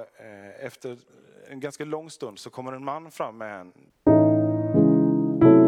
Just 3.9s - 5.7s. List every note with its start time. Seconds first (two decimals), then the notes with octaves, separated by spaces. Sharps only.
4.06 A2 E3 A3 C#4 D#4
4.74 C#3 E3 G#3
5.41 C3 F#3 A3 C#4 E4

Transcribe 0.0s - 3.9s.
eh, efter en ganska lång stund så kommer en man fram med en,